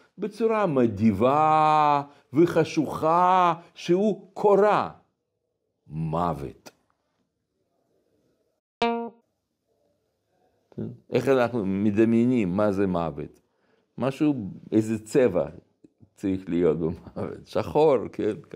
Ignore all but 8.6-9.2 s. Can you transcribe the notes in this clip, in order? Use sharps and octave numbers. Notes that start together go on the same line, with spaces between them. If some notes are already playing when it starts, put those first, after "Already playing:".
A#3